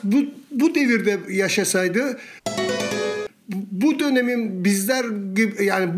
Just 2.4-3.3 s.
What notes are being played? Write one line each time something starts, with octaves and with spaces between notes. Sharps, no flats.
E5
F#4
B4
D5
G#4